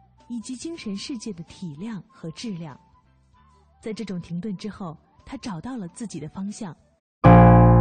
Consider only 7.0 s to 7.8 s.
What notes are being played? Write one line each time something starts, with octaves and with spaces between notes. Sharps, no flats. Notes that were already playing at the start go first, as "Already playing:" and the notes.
A#1 G#5 D6